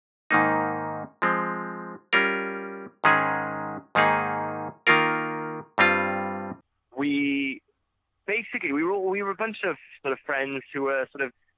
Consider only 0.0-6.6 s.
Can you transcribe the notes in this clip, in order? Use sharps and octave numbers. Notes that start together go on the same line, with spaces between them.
G#2 D#3 A#3 D#4
F3 G#3 C4
G3 C#4 F4 A#4
G#2 D#3 G#3 C#4 G#4
G#2 D#3 A#3 D#4 G#4
D#3 A#3 F4 A#4
G2 G3 C4 F4